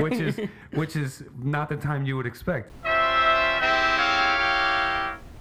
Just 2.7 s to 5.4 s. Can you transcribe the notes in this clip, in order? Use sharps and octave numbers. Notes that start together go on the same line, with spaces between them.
G3 C#4 F4 C5 E5
G#3 C4 E4 G4 C5 E5
C#5 F5
A#3 E4 G4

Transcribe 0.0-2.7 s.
Which is which is not the time you would expect.